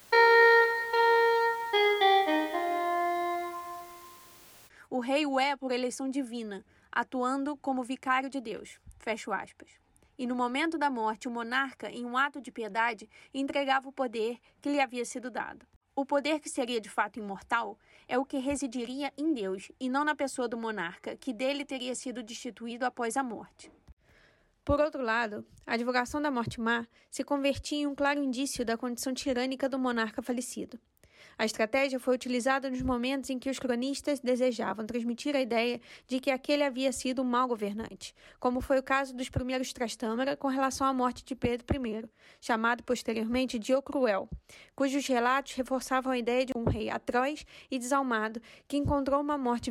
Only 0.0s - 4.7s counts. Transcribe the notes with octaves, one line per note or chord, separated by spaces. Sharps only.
A#4
A#4
G#4
G4
D#4
F4